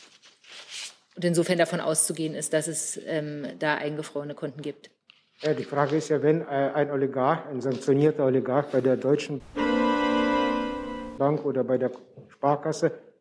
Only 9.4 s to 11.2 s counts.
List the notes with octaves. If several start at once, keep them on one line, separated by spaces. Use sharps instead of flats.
A#3 C4 D4 B4 C5 B5